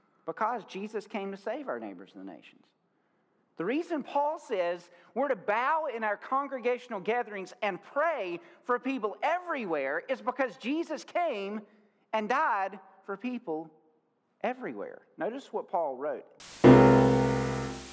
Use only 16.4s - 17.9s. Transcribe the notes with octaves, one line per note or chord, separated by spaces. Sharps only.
C2 C3 F#3 G#3 B3 F4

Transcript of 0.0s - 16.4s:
Because Jesus came to save our neighbors and the nations. The reason Paul says we're to bow in our congregational gatherings and pray for people everywhere is because Jesus came and died for people everywhere. Notice what Paul wrote.